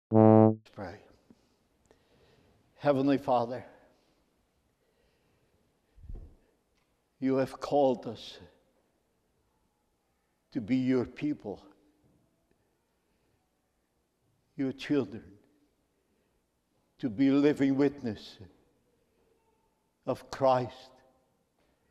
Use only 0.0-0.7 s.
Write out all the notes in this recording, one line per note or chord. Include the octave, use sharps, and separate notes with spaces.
A2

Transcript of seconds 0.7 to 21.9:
pray. Heavenly Father, you have called us to be your people, your children, to be living witness of Christ,